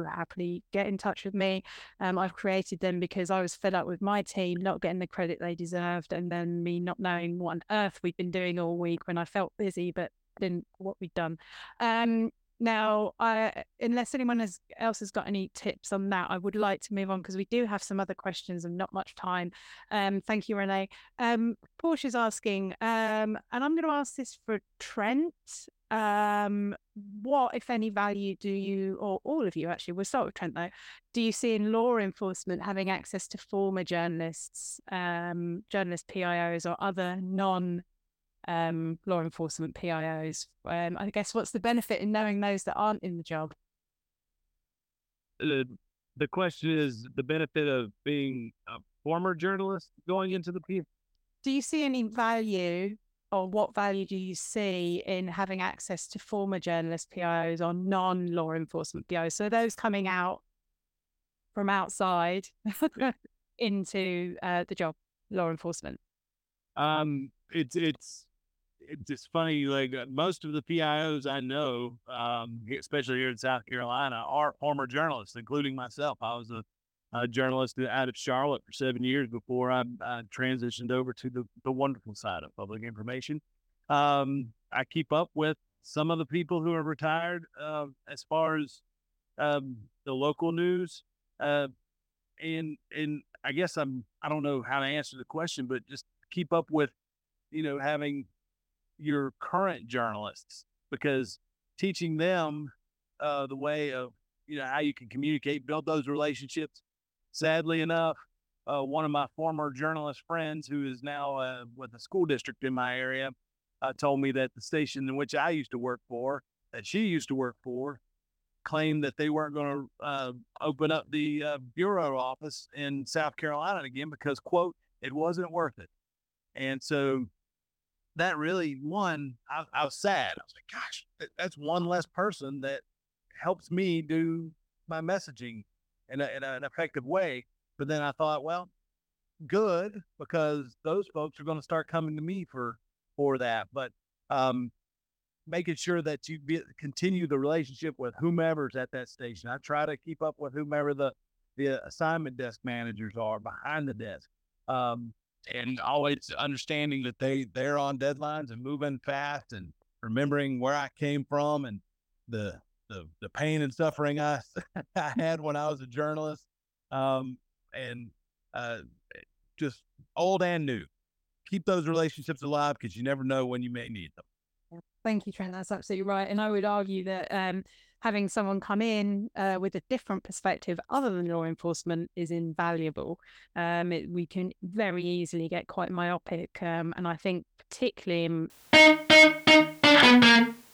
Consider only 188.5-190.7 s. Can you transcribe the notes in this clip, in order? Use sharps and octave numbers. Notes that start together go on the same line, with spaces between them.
D#4
D#4
D#4
D4
B3
A#3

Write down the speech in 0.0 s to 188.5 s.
happily get in touch with me. Um, I've created them because I was fed up with my team not getting the credit they deserved, and then me not knowing what on earth we've been doing all week when I felt busy but didn't what we'd done. Now, I, unless anyone has, else has got any tips on that, I would like to move on because we do have some other questions and not much time. Um, thank you, Renee. Um, is asking, um, and I'm going to ask this for Trent. Um, what, if any, value do you, or all of you actually, we'll start with Trent though, do you see in law enforcement having access to former journalists, um, journalist PIOs, or other non um, law enforcement PIOs. Um, I guess what's the benefit in knowing those that aren't in the job? The, the question is the benefit of being a former journalist going into the P. Do you see any value or what value do you see in having access to former journalist PIOs or non law enforcement PIOs? So those coming out from outside into uh, the job, law enforcement. Um, it's it's it's funny. Like uh, most of the PIOs I know, um, especially here in South Carolina, are former journalists, including myself. I was a, a journalist out of Charlotte for seven years before I, I, transitioned over to the, the wonderful side of public information. Um, I keep up with some of the people who are retired uh, as far as um, the local news. Uh, and and I guess I'm I don't know how to answer the question, but just keep up with you know having your current journalists because teaching them uh, the way of you know how you can communicate, build those relationships. Sadly enough, uh, one of my former journalist friends, who is now uh, with a school district in my area, uh, told me that the station in which I used to work for, that she used to work for, claimed that they weren't going to uh, open up the uh, bureau office in South Carolina again because, quote, it wasn't worth it. And so that really one, I, I, was sad. I was like, gosh, that's one less person that helps me do my messaging in, a, in a, an effective way. But then I thought, well, good because those folks are going to start coming to me for for that. But um, making sure that you be, continue the relationship with whomever's at that station. I try to keep up with whomever the the assignment desk managers are behind the desk. Um, and always understanding that they they're on deadlines and moving fast and remembering where I came from and the the the pain and suffering I I had when I was a journalist, um, and uh, just old and new. Keep those relationships alive because you never know when you may need them. Thank you, Trent. That's absolutely right. And I would argue that um, having someone come in uh, with a different perspective other than law enforcement is invaluable. Um, it, we can very easily get quite myopic, um, and I think particularly in